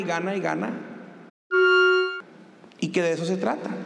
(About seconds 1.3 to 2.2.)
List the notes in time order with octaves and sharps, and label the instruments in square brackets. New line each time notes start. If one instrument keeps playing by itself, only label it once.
[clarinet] F#4 [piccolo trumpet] F6